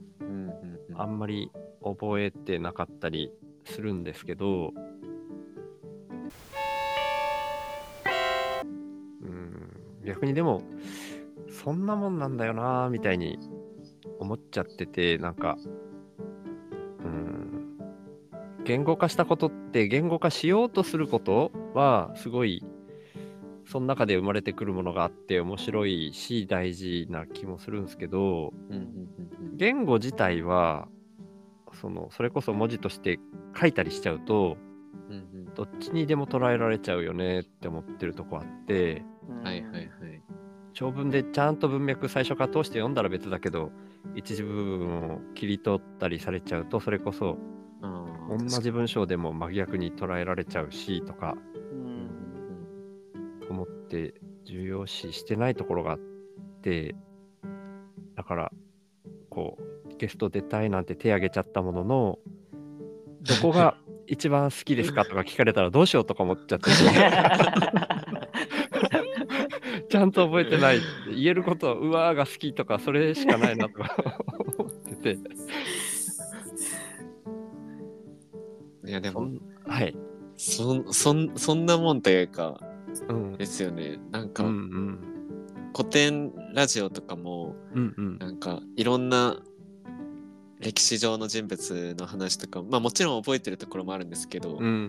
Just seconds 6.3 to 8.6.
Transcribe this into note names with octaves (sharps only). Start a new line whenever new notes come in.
C#5 A5
D5
F#4 G4 C5 E5 F5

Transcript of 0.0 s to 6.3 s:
うんうんうん。あんまり覚えてなかったりするんですけど、うん、